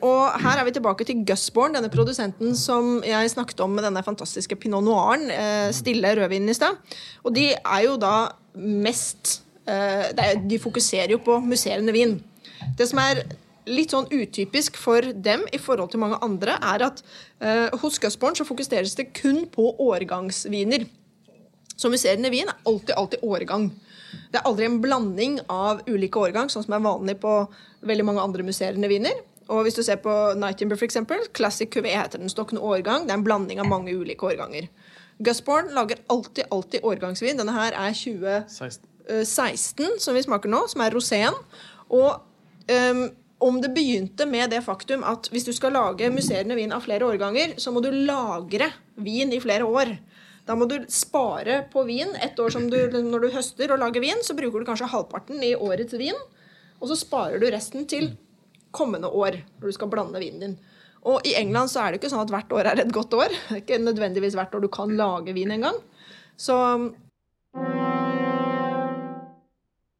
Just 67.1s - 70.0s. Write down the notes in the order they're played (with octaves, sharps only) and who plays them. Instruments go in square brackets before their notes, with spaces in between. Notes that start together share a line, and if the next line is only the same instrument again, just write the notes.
[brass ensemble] E3 F#3 B3 C4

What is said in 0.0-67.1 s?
Og her er vi tilbake til Gusborn, denne produsenten som jeg snakket om med denne fantastiske pinot noiren, uh, stille rødvinen i stad. Og de er jo da mest uh, De fokuserer jo på musserende vin. Det som er litt sånn utypisk for dem i forhold til mange andre, er at hos Gusborn så fokuseres det kun på årgangsviner. Så musserende vin er alltid, alltid årgang. Det er aldri en blanding av ulike årgang, sånn som er vanlig på veldig mange andre musserende viner. Og hvis du ser på Nightingale, eksempel, Classic QV heter den. stokkende årgang. Det er en blanding av mange ulike årganger. Gusborn lager alltid, alltid årgangsvin. Denne her er 2016, 16. som vi smaker nå, som er roséen. Og um, om det begynte med det faktum at hvis du skal lage musserende vin av flere årganger, så må du lagre vin i flere år. Da må du spare på vin. Et år som du, Når du høster og lager vin, så bruker du kanskje halvparten i årets vin. Og så sparer du resten til kommende år, når du skal blande vinen din. Og i England så er det ikke sånn at hvert år er et godt år. Det er ikke nødvendigvis hvert år du kan lage vin engang. Så